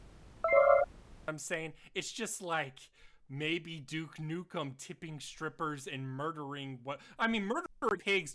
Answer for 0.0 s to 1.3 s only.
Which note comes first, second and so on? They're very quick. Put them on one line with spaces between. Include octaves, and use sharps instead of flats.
E5 C6 C#5 D5 F5